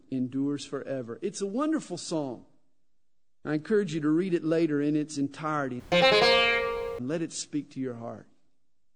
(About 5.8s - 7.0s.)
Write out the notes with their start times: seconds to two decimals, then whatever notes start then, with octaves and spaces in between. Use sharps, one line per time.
5.92 F3
6.02 C4
6.12 G#3
6.22 A#3